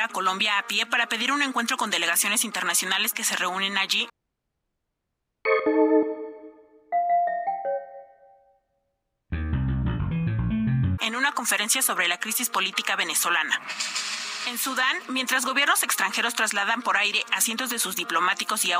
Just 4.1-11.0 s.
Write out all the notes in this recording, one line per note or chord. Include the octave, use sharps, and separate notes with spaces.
A4 C5 D#5 C#6
D#4 A4
F5
F5
E5
G5
C#5
D#2
C2
C2
A#1
F#1
E3
A2
A#1
A3
C3
F#2